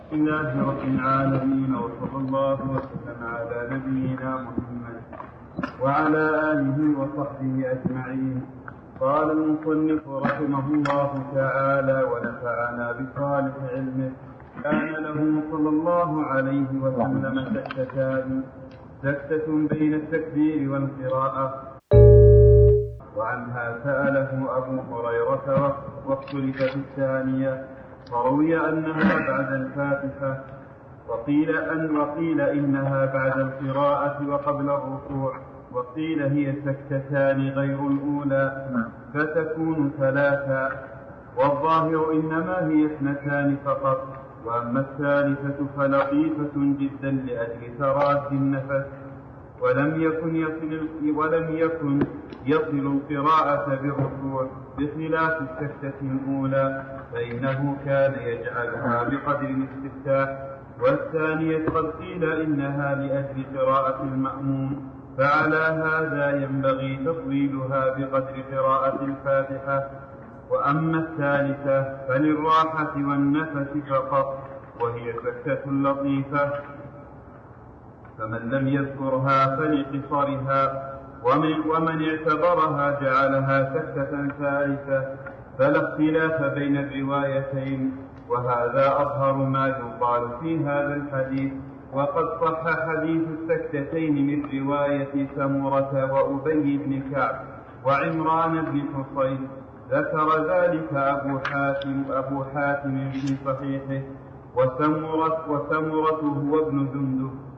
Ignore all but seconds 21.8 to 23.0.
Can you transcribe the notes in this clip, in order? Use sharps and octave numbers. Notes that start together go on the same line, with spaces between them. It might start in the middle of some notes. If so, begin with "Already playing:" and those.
C2 A#2 G#4 D5